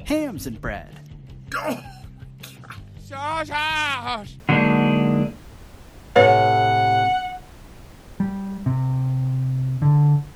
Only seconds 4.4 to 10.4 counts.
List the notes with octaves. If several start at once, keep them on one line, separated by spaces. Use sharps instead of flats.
D3 F#3 G#3 A#3 D4 D#4
A2 C3 B4 C#5 F#5
G3
C3
D3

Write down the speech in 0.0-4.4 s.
Hams and bread. Go. Sausage!